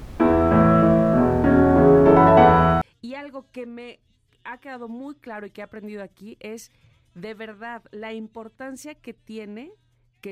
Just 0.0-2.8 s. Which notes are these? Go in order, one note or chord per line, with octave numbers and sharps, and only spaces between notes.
E2 E3 E4
A2 E3
A2 E3
E2 B2
E2 B2 C#4 F#4
E2 C#3 E3
F#2 E3 E4 A4
F#5 B5
E5 A5
E2 E3 F#5 B5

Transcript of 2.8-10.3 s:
Y algo que me ha quedado muy claro y que he aprendido aquí es de verdad la importancia que tiene